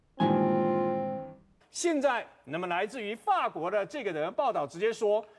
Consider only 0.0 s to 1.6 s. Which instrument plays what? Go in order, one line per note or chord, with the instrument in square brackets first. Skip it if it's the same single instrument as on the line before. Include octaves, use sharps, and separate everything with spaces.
[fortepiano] G2 D#3 E3 [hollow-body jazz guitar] A#2 G#3 G#5 [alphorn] C4 [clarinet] F4